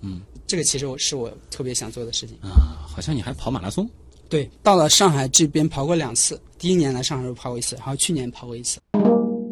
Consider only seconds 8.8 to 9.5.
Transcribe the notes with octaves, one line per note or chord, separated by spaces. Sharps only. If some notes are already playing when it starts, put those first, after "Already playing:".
G#3
G3
A#3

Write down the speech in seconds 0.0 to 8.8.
嗯，这个其实我是我特别想做的事情。啊，好像你还跑马拉松。对，到了上海这边跑过两次，第一年来上海时候跑过一次，然后去年跑过一次。